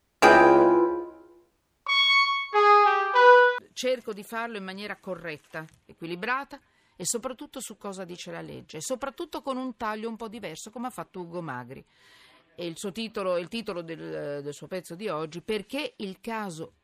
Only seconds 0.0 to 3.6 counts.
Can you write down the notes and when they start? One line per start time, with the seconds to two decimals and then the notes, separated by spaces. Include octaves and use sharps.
0.22 C#2 C3 E4 F4 G#4 B4 G5
1.86 C#6
2.52 G#4
2.85 G4
3.14 B4